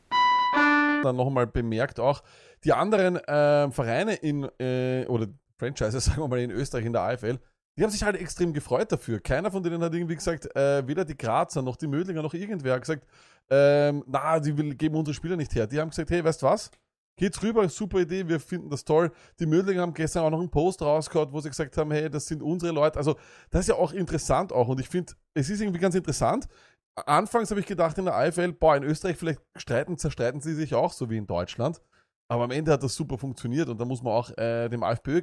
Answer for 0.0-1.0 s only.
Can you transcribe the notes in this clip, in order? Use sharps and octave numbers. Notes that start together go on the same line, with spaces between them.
B5
D4